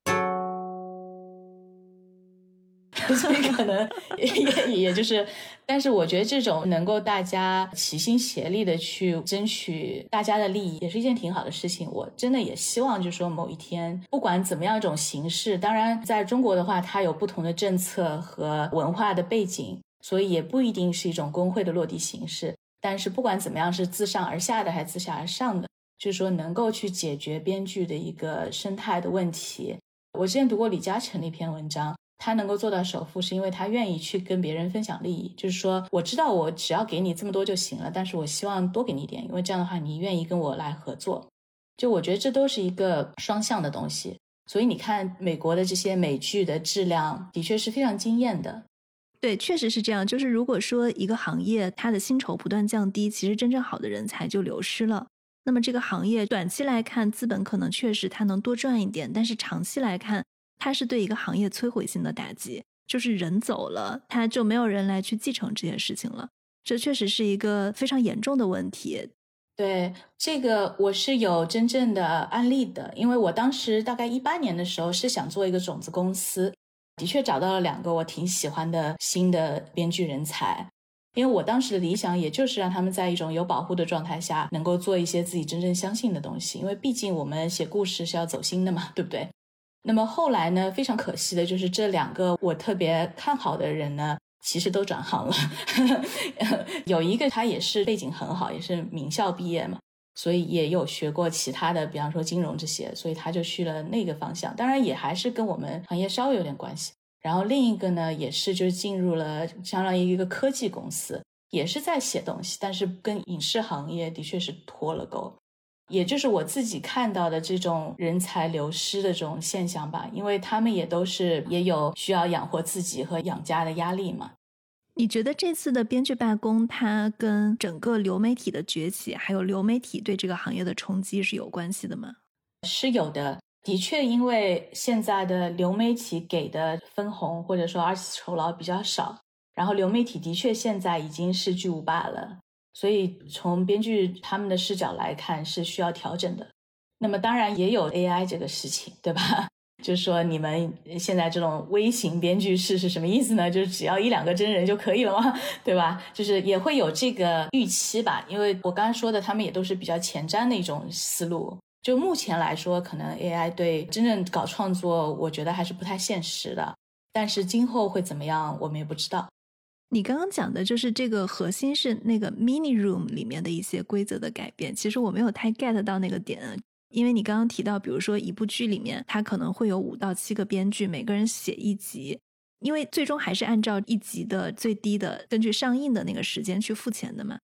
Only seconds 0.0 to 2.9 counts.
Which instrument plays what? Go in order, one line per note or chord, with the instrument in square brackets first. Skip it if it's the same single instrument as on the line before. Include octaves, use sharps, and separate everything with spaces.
[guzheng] F#3 A4 C#5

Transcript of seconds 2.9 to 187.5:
所以可能也也就是，但是我觉得这种能够大家齐心协力的去争取大家的利益，也是一件挺好的事情。我真的也希望，就是说某一天，不管怎么样一种形式，当然在中国的话，它有不同的政策和文化的背景，所以也不一定是一种工会的落地形式。但是不管怎么样，是自上而下的还是自下而上的。就是说，能够去解决编剧的一个生态的问题。我之前读过李嘉诚的一篇文章，他能够做到首富，是因为他愿意去跟别人分享利益。就是说，我知道我只要给你这么多就行了，但是我希望多给你一点，因为这样的话，你愿意跟我来合作。就我觉得这都是一个双向的东西。所以你看，美国的这些美剧的质量的确是非常惊艳的。对，确实是这样。就是如果说一个行业它的薪酬不断降低，其实真正好的人才就流失了。那么这个行业短期来看，资本可能确实它能多赚一点，但是长期来看，它是对一个行业摧毁性的打击。就是人走了，他就没有人来去继承这件事情了。这确实是一个非常严重的问题。对这个，我是有真正的案例的，因为我当时大概一八年的时候是想做一个种子公司，的确找到了两个我挺喜欢的新的编剧人才。因为我当时的理想，也就是让他们在一种有保护的状态下，能够做一些自己真正相信的东西。因为毕竟我们写故事是要走心的嘛，对不对？那么后来呢，非常可惜的就是这两个我特别看好的人呢，其实都转行了。有一个他也是背景很好，也是名校毕业嘛，所以也有学过其他的，比方说金融这些，所以他就去了那个方向。当然也还是跟我们行业稍微有点关系。然后另一个呢，也是就是进入了相当于一个科技公司，也是在写东西，但是跟影视行业的确是脱了钩，也就是我自己看到的这种人才流失的这种现象吧，因为他们也都是也有需要养活自己和养家的压力嘛。你觉得这次的编剧罢工，它跟整个流媒体的崛起，还有流媒体对这个行业的冲击是有关系的吗？是有的。的确，因为现在的流媒体给的分红或者说二次酬劳比较少，然后流媒体的确现在已经是巨无霸了，所以从编剧他们的视角来看是需要调整的。那么当然也有 AI 这个事情，对吧？就是说你们现在这种微型编剧室是什么意思呢？就是只要一两个真人就可以了吗？对吧？就是也会有这个预期吧，因为我刚刚说的，他们也都是比较前瞻的一种思路。就目前来说，可能 AI 对真正搞创作，我觉得还是不太现实的。但是今后会怎么样，我们也不知道。你刚刚讲的就是这个核心是那个 Mini Room 里面的一些规则的改变。其实我没有太 get 到那个点，因为你刚刚提到，比如说一部剧里面，它可能会有五到七个编剧，每个人写一集，因为最终还是按照一集的最低的，根据上映的那个时间去付钱的嘛。